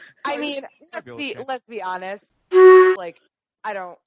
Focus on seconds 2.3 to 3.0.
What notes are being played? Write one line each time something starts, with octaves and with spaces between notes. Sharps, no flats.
F#4